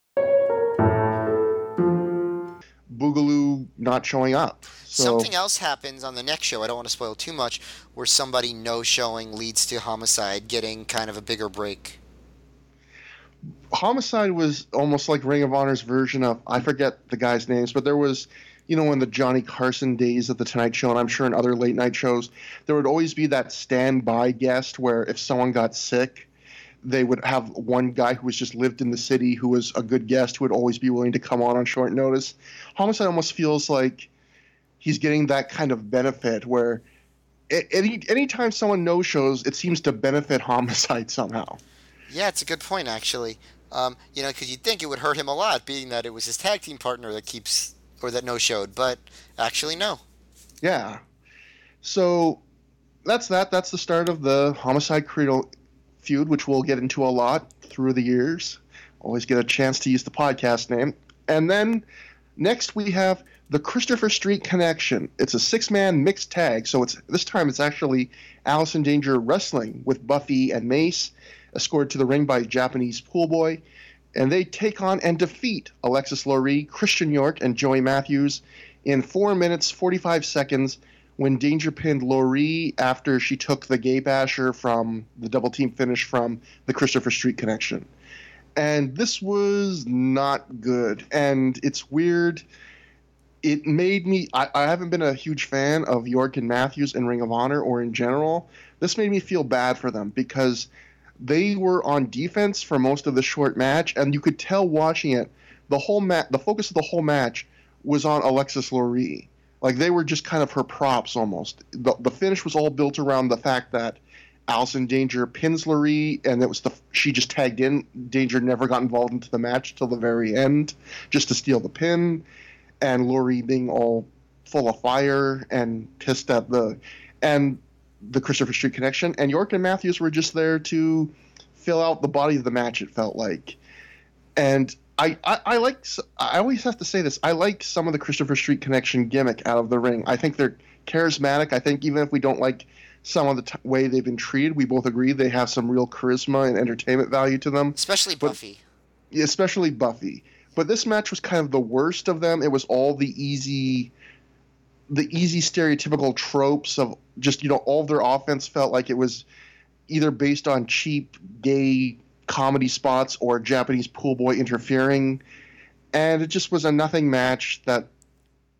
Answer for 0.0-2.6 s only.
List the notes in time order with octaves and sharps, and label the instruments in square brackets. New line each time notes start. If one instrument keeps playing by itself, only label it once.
[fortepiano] C#5
A#4
A2
A4
F3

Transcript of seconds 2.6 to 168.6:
Boogaloo not showing up. So, Something else happens on the next show. I don't want to spoil too much. Where somebody no showing leads to Homicide getting kind of a bigger break. Homicide was almost like Ring of Honor's version of I forget the guys' names, but there was, you know, in the Johnny Carson days of the Tonight Show, and I'm sure in other late night shows, there would always be that standby guest where if someone got sick, they would have one guy who was just lived in the city who was a good guest who would always be willing to come on on short notice. Homicide almost feels like he's getting that kind of benefit where any anytime someone no shows, it seems to benefit Homicide somehow. Yeah, it's a good point actually. Um, you know, because you'd think it would hurt him a lot, being that it was his tag team partner that keeps or that no showed, but actually no. Yeah. So that's that. That's the start of the Homicide Credo feud, which we'll get into a lot through the years. Always get a chance to use the podcast name. And then next we have the Christopher Street Connection. It's a six-man mixed tag, so it's this time it's actually Allison Danger wrestling with Buffy and Mace, escorted to the ring by Japanese pool boy. And they take on and defeat Alexis Laree, Christian York, and Joey Matthews in 4 minutes 45 seconds when Danger pinned Laree after she took the gay basher from the double team finish from the Christopher Street connection. And this was not good. And it's weird. It made me. I, I haven't been a huge fan of York and Matthews in Ring of Honor or in general. This made me feel bad for them because they were on defense for most of the short match, and you could tell watching it, the whole mat, the focus of the whole match was on Alexis Laree. Like they were just kind of her props almost. The, the finish was all built around the fact that Allison Danger pins Laree, and it was the she just tagged in. Danger never got involved into the match till the very end, just to steal the pin, and Laree being all full of fire and pissed at the and the Christopher Street connection. And York and Matthews were just there to fill out the body of the match. It felt like, and I, I, I like. I always have to say this. I like some of the Christopher Street connection gimmick out of the ring. I think they're charismatic. I think even if we don't like some of the t- way they've been treated, we both agree they have some real charisma and entertainment value to them. Especially But- Buffy. especially Buffy. But this match was kind of the worst of them. It was all the easy, the easy stereotypical tropes of just you know all of their offense felt like it was either based on cheap gay comedy spots or Japanese pool boy interfering, and it just was a nothing match that